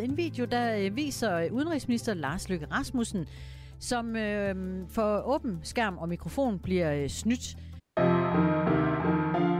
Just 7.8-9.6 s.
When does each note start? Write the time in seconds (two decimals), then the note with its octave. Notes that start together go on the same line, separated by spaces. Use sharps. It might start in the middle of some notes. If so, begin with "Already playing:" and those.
7.97 F2 C3 F3 D#5
8.31 F2 D#3
8.66 D2 C3 D#3
9.00 F2 D#3
9.34 D3 F3 F5